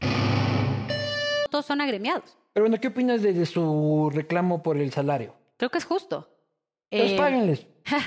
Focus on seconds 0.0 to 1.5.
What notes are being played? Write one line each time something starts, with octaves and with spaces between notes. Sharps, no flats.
G#2 C3 B3
D5